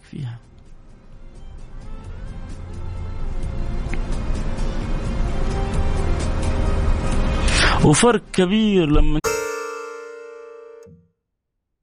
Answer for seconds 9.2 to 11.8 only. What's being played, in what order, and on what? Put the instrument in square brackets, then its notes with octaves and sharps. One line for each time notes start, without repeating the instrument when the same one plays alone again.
[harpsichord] D4 A4 A#4 C5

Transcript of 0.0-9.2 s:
فيها. وفرق كبير لما